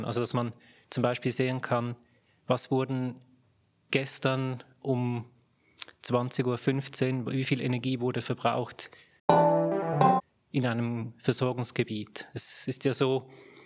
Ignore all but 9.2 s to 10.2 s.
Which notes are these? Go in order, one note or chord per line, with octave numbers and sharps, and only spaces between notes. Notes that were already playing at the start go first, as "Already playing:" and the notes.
E3 D4
G3
E3
D3
F#3 C4